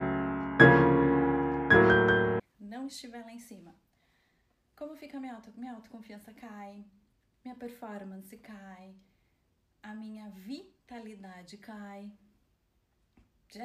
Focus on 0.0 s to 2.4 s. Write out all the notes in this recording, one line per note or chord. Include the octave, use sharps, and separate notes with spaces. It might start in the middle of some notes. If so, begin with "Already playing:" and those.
Already playing: C#2 C#3 F#3 A3
D2 C#3 F3 A#3 C#4 G#6
A2 F#3 A#3 G#6
G6
G6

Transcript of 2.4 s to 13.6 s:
não estiver lá em cima, como fica minha, auto, minha autoconfiança cai, minha performance cai, a minha vitalidade cai. Já